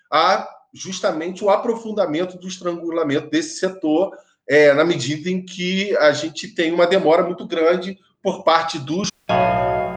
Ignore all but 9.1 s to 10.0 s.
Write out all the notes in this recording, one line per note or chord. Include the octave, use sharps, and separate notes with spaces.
B1 A2 F#3 D#5 F5 G#5